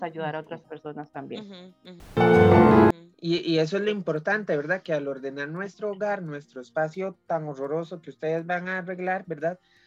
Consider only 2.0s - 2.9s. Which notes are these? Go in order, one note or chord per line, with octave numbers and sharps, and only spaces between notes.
A#2 F3 A4 F#5
D2 G2 D3
C2 A3 F4 A5
E4 G#4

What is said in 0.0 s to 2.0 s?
ayudar a otras personas también.